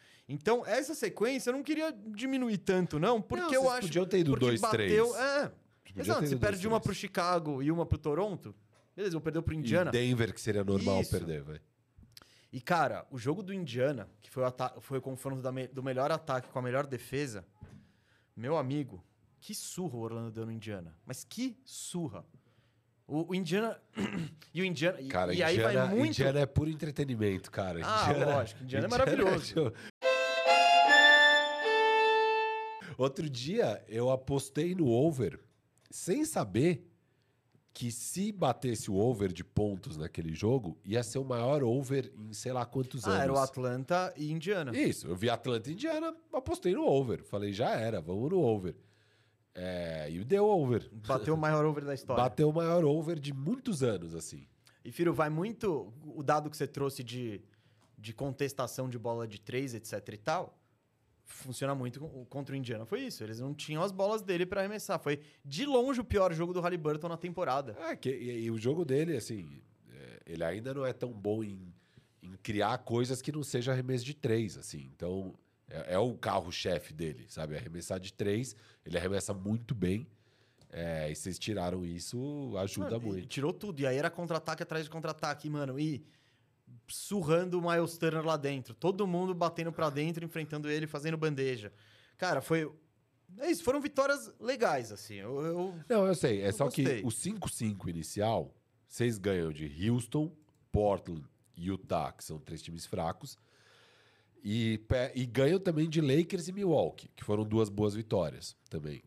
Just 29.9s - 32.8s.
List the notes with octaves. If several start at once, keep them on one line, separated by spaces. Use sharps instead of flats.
C5 E5
F5 G#5
D4 A6
A4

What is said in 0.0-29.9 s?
Então, essa sequência eu não queria diminuir tanto, não, porque Não, eu acho. podiam ter ido porque dois, bateu, três. É. Podia Exato, ido perde dois, uma três. pro Chicago e uma pro Toronto. Beleza, eu perdeu pro E Indiana. Denver, que seria normal Isso. perder, vai. E, cara, o jogo do Indiana, que foi o, foi o confronto me- do melhor ataque com a melhor defesa, meu amigo, que surra o Orlando deu no Indiana. Mas que surra. O, o Indiana. e o Indiana. Cara, e, aí Indiana, vai muito. Indiana é puro entretenimento, cara. Ah, lógico, Indiana é maravilhoso.